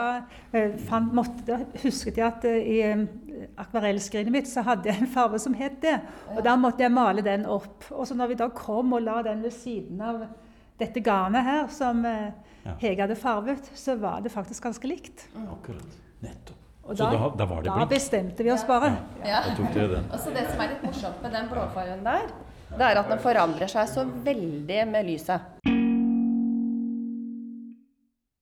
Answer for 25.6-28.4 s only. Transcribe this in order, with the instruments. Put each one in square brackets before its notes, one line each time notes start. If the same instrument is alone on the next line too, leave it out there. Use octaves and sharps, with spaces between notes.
[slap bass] A#3 C#4